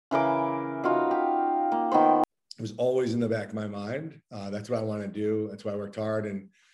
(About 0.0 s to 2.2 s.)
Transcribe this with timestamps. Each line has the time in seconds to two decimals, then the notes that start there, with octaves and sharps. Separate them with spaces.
0.11 C#3 E3 A#4 D6
0.84 D#4 F4 F#4 F5
1.11 G4
1.72 A#3
1.91 D#3 B3 G4 C5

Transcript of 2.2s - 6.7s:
it was always in the back of my mind. Uh, that's what I want to do. That's why I worked hard and,